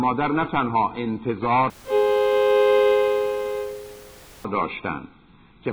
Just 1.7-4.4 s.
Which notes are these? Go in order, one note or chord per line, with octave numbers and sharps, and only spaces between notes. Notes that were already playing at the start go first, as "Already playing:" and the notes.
G#4 C5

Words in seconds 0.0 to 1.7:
مادر نه تنها انتظار